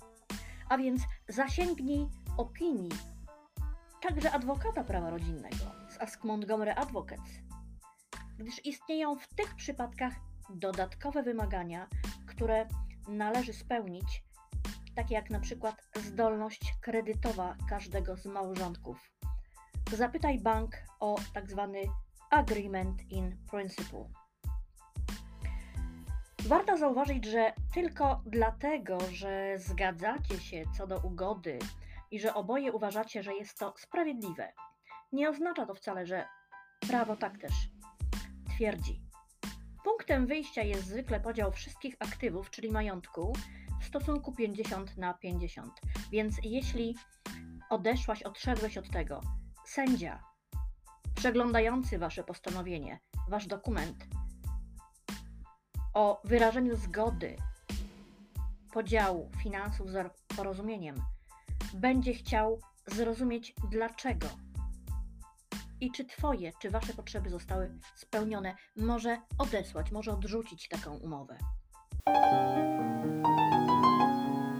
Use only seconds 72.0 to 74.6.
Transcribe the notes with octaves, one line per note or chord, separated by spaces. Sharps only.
D4 G5
G#5
G5
C3
D#4
A#2
D#3
D#3 A#5
A5
B2 G#5
B5
B2
C6
C#4 G#5
C#3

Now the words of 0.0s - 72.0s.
A więc zasięgnij opinii także adwokata prawa rodzinnego z Ask Montgomery Advocates, gdyż istnieją w tych przypadkach dodatkowe wymagania, które należy spełnić takie jak na przykład zdolność kredytowa każdego z małżonków. Zapytaj bank o tak zwany agreement in principle. Warto zauważyć, że tylko dlatego, że zgadzacie się co do ugody i że oboje uważacie, że jest to sprawiedliwe, nie oznacza to wcale, że prawo tak też twierdzi. Punktem wyjścia jest zwykle podział wszystkich aktywów, czyli majątku, w stosunku 50 na 50. Więc jeśli odeszłaś, odszedłeś od tego, sędzia przeglądający wasze postanowienie, wasz dokument o wyrażeniu zgody podziału finansów z porozumieniem, będzie chciał zrozumieć dlaczego i czy Twoje, czy Wasze potrzeby zostały spełnione, może odesłać, może odrzucić taką umowę.